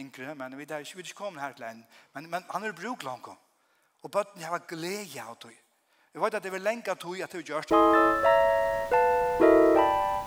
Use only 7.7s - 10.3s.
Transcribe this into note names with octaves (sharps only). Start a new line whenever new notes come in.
E4 A4 D#5 G#5 C6 D#6
C#5 E6 A6
C#5 E5 A#5 A#6
B4 F5 A5
E4 F#4 A4 A#4 D#5 E5
D5 G5 A5 B5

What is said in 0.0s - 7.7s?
yngre, men vi er ikke, vi er ikke kommet her til en. Men, men han er bruk langt. Og bøtten har glede av det. Vi vet at det vil lenge tog at det gjørs.